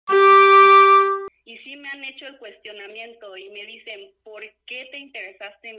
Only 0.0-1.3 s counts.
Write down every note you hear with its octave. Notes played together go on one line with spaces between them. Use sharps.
G4 D6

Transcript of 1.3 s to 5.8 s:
y sí me han hecho el cuestionamiento y me dicen, ¿por qué te interesaste en